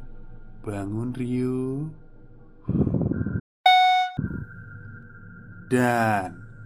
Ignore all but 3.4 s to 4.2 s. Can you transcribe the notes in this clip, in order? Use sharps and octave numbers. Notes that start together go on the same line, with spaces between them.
F#5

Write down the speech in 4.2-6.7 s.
Dan